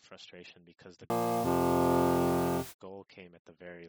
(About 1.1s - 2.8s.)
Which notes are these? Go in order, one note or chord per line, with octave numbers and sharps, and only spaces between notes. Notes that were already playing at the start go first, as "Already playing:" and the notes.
Already playing: A#2 F3 A#3
F2 C3 F3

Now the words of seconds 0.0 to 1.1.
frustration because the